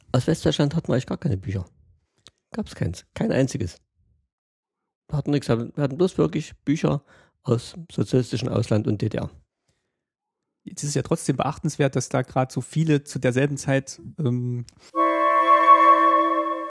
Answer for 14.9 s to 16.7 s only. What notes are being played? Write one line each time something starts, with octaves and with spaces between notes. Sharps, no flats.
E4 C5 D5 C#6